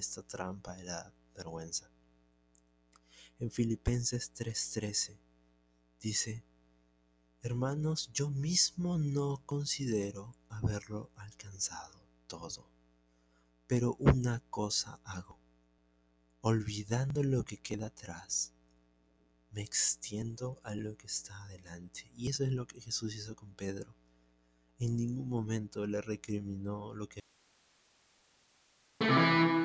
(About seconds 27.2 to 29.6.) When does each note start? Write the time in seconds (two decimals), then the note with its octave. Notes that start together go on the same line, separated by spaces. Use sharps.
29.01 A3
29.09 C3
29.16 E3